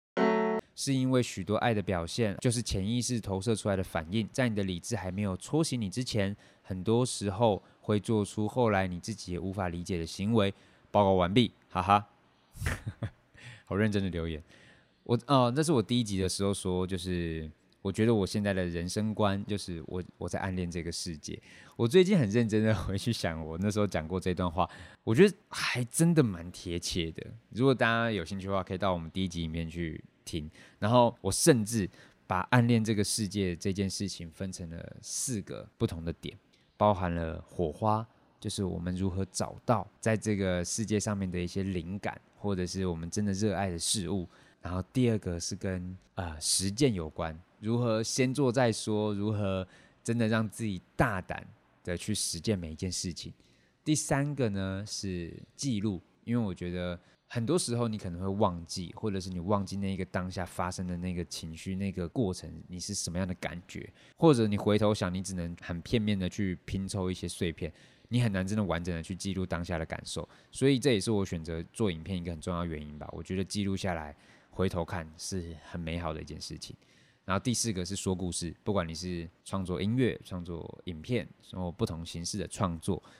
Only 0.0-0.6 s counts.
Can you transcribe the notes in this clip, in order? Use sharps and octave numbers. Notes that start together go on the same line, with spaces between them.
F#3 A3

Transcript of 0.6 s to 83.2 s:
是因为许多爱的表现就是潜意识投射出来的反应，在你的理智还没有戳醒你之前，很多时候会做出后来你自己也无法理解的行为。报告完毕，哈哈，好认真的留言。我哦，那是我第一集的时候说，就是。我觉得我现在的人生观就是我我在暗恋这个世界。我最近很认真的 回去想，我那时候讲过这段话，我觉得还真的蛮贴切的。如果大家有兴趣的话，可以到我们第一集里面去听。然后我甚至把暗恋这个世界这件事情分成了四个不同的点，包含了火花，就是我们如何找到在这个世界上面的一些灵感，或者是我们真的热爱的事物。然后第二个是跟呃实践有关。如何先做再说？如何真的让自己大胆的去实践每一件事情？第三个呢是记录，因为我觉得很多时候你可能会忘记，或者是你忘记那个当下发生的那个情绪、那个过程，你是什么样的感觉？或者你回头想，你只能很片面的去拼凑一些碎片，你很难真的完整的去记录当下的感受。所以这也是我选择做影片一个很重要原因吧。我觉得记录下来，回头看是很美好的一件事情。然后第四个是说故事，不管你是创作音乐、创作影片，然后不同形式的创作，